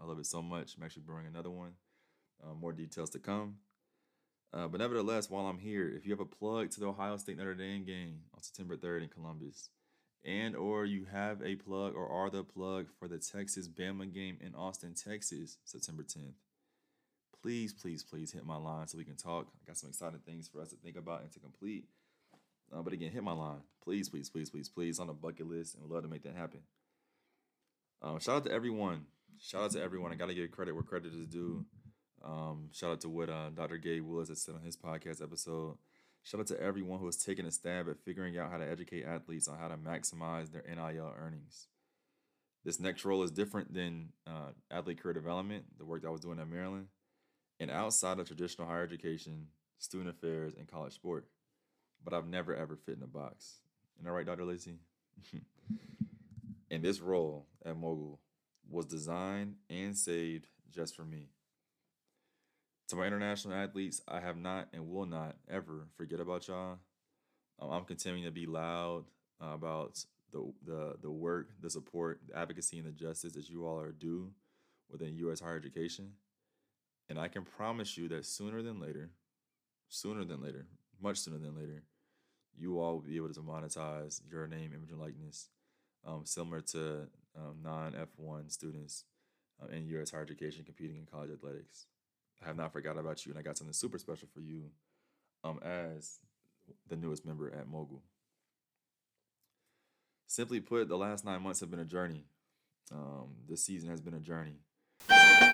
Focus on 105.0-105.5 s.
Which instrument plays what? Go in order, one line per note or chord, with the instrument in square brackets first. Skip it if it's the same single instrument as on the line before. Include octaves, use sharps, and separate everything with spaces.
[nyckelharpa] G5